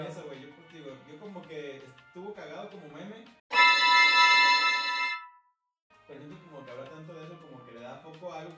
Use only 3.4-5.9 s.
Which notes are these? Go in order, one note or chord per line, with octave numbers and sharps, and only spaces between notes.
B5 E6 A6 C7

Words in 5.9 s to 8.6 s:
pero siento como que habla tanto de eso, como que le da foco a algo